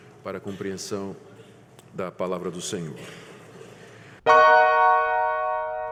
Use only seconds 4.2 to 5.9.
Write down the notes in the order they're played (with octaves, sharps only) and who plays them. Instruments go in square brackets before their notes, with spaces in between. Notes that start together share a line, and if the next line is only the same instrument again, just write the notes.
[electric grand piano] A#4 D#5 F#5 A#5 C#6 F#6